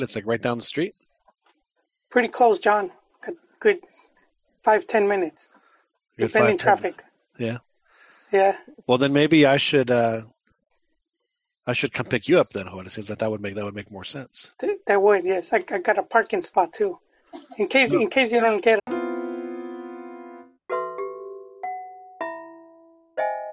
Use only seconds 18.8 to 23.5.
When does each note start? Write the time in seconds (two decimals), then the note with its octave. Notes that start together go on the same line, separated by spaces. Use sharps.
18.87 B3 C4 E4 F4
20.70 F#4 A4 B4 E5 C6
20.98 G4
21.63 F#5
22.21 E4 E5 B5
23.17 C5 D#5 E5 G5 G#5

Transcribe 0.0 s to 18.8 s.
It's like right down the street. pretty close, John. Good, good five ten minutes, Good depending five, traffic. Yeah. Yeah, Well, then maybe I should uh, I should come pick you up then, Joel. It seems like that would make that would make more sense. that would. Yes, I, I got a parking spot too, in case in case you don't get